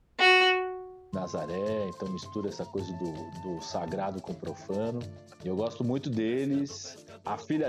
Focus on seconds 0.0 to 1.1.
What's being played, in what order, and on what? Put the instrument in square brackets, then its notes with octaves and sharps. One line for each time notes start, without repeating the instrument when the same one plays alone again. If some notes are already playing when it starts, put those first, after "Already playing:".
[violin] F#4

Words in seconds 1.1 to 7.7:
Nazaré, então mistura essa coisa do, do sagrado com o profano. Eu gosto muito deles. A filha